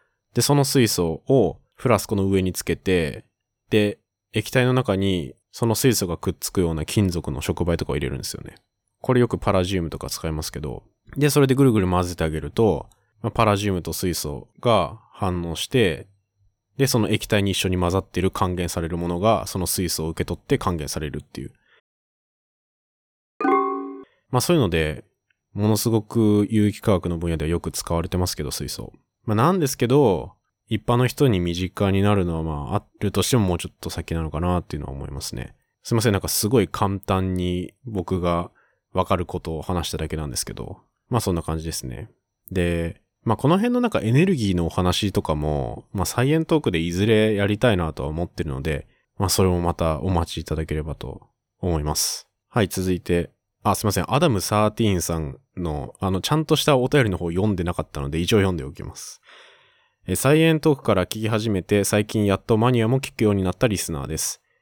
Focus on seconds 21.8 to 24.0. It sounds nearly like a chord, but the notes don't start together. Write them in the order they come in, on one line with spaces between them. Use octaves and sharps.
A4 C#4 F#4 G4